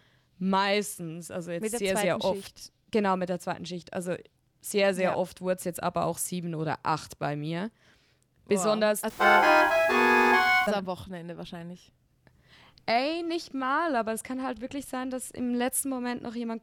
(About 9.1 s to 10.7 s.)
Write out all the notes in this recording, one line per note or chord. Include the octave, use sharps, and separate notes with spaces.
G#3 F4 G4 A4 C5 F#5
D#4 F4 G4 G#5 B5 C6
E5 G#5
A#3 B3 F#4 G#4 G#5 A5
F#5 C6 C#6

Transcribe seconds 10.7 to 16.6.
Also am Wochenende wahrscheinlich. Ey, nicht mal, aber es kann halt wirklich sein, dass im letzten Moment noch jemand